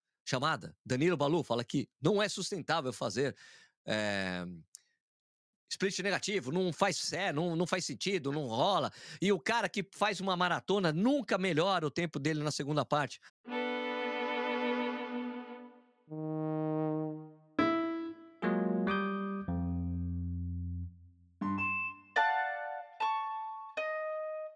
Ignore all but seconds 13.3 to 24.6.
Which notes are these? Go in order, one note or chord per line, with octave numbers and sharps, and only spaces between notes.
B3 D4 A4 B4
D#3
E4
F#3 G#3 A#3 F4 G#4
G3 D6 D#6 G6
F2
G2 C6
C6 E7
D5 F5 F#5 A5
A5 C#6
D#5